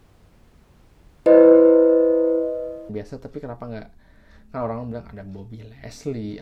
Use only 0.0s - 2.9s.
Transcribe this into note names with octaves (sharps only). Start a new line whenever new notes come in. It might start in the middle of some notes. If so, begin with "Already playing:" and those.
E4 B4 C5 D#5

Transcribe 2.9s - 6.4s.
biasa tapi kenapa nggak kan orang bilang ada Bobby Leslie